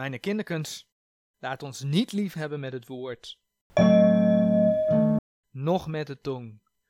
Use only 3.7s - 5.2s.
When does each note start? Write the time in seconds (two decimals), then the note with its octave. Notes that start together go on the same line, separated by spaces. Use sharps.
3.77 A2 F#3 A3 C4 D#5
4.88 G2 D#3 A3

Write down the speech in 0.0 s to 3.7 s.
Mijn kinderkens, Laat ons niet lief hebben met het woord,